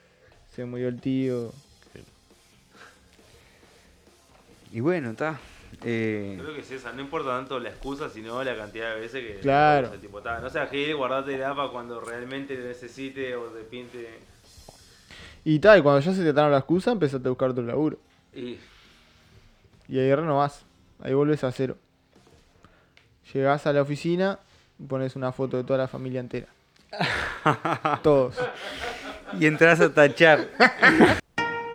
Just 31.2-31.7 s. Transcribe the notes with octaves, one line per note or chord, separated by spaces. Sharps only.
A#4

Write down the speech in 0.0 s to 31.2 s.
se murió el tío. Y bueno, está. Eh, Creo que es esa, no importa tanto la excusa, sino la cantidad de veces que. Claro. o sea, tipo, no seas gil, guardate la para cuando realmente te necesite o te pinte. Y tal, y cuando ya se te ataron la excusa, empezaste a buscar otro laburo. Y. Y ahí renovás. Ahí vuelves a cero. Llegás a la oficina y pones una foto de toda la familia entera. Todos. y entras a tachar.